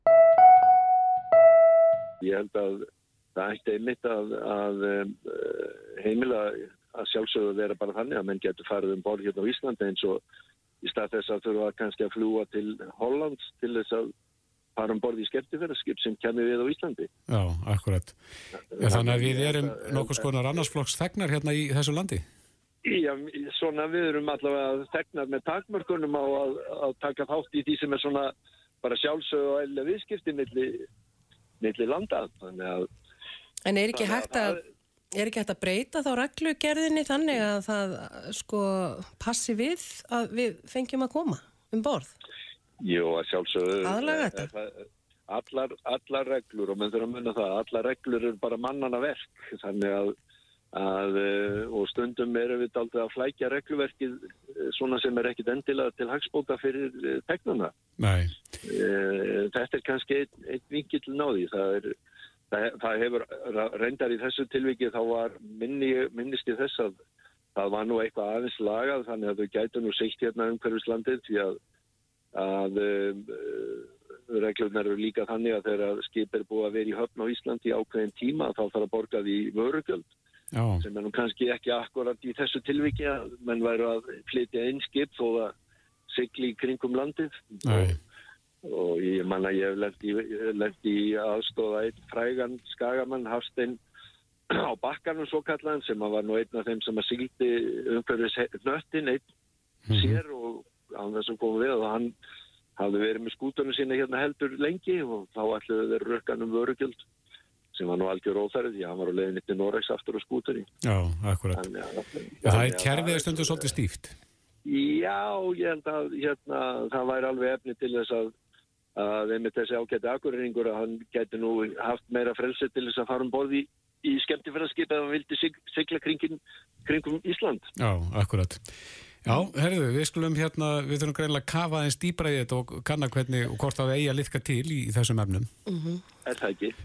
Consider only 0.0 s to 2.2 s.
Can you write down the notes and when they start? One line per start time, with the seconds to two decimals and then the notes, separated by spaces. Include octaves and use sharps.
0.07 E5
0.38 F#5
0.63 F#5
1.32 E5